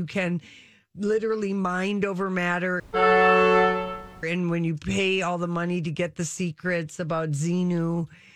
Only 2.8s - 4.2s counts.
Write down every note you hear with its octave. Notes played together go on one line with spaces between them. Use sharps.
F#3 A4